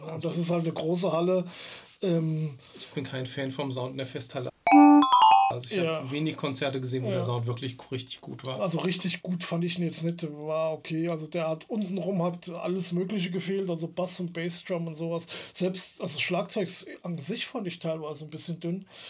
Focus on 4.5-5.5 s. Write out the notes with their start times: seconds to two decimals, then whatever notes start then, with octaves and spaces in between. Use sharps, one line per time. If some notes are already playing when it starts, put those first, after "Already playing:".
4.67 F5
4.72 D4 G5
5.02 C6
5.12 B5
5.22 A5
5.31 G5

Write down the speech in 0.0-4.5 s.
Ne? Und also, das ist halt eine große Halle. Ähm, ich bin kein Fan vom Sound in der Festhalle.